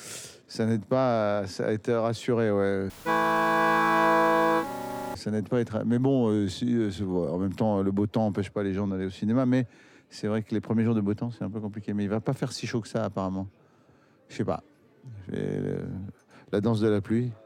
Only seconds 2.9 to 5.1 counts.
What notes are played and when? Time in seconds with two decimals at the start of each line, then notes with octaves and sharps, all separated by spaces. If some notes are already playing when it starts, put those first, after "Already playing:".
3.06 E3 A3 E4 B4
4.62 B2 G3 C#4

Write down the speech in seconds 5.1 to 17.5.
Ça n'aide pas à être. Mais bon, euh, si, euh, en même temps, le beau temps n'empêche pas les gens d'aller au cinéma. Mais c'est vrai que les premiers jours de beau temps, c'est un peu compliqué. Mais il va pas faire si chaud que ça, apparemment. Je sais pas. Euh, la danse de la pluie.